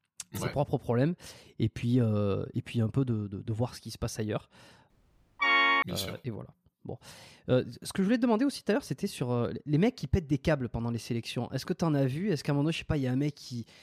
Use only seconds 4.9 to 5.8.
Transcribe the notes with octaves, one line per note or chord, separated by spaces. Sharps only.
A#3 C#4 F4 A#5 C#6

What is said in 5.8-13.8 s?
Et voilà Bon. Euh, ce que je voulais te demander aussi tout à l'heure, c'était sur euh, les mecs qui pètent des câbles pendant les sélections. Est-ce que tu en as vu? Est-ce qu'à un moment donné, je sais pas, il y a un mec qui,